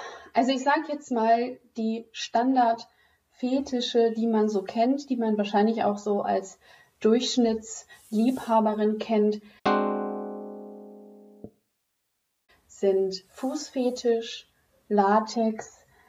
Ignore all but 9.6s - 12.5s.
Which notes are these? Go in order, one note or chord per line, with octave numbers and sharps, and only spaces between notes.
G#3 C4 D4 F#4 C5 F#5